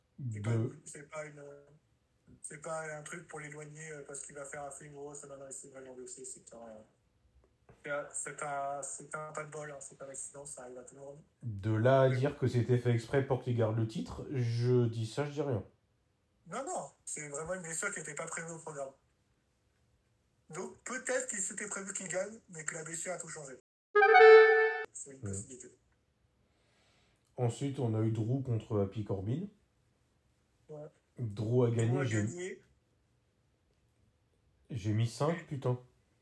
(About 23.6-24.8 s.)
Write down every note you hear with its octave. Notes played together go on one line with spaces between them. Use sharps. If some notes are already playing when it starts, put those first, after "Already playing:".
G#4
G5
A4
F#5
A4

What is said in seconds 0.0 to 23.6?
C'est pas, pas une. C'est pas un truc pour l'éloigner euh, parce qu'il va faire un film gros, ça va dans les vraiment blessé. C'est un. c'est un- C'est un, c'est un pas de bol, hein, c'est un accident, ça arrive à tout le monde. de là à dire que c'était fait exprès pour qu'il garde le titre, je dis ça, je dis rien. Non, non, c'est vraiment une blessure qui n'était pas prévue au programme. Donc peut-être qu'il s'était prévu qu'il gagne, mais que la blessure a tout changé.